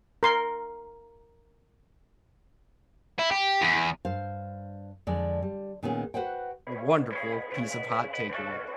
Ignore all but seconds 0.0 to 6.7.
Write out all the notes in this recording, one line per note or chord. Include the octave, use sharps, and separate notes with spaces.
A#4 C6
E4
G4
E2
G2 C5 F5
F2 D3 G#3 D5
G3
A#2 D#3 B3 C#4 G#4
F#4 B4 C5 F#5 G5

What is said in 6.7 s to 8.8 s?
wonderful piece of hot takeaway.